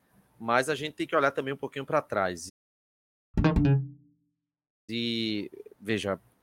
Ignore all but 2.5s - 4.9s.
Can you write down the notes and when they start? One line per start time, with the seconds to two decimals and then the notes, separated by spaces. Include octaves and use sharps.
3.37 D3
3.44 D#3
3.56 D3
3.65 C#3